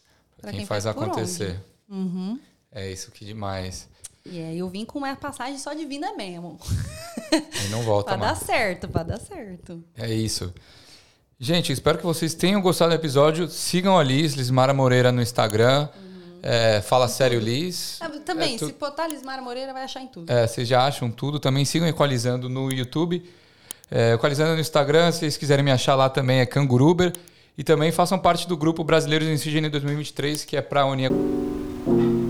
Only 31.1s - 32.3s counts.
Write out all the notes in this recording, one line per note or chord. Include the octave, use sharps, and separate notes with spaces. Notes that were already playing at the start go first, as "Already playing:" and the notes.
Already playing: D3 F#3 B3 D4 G4
C3 F3 A#3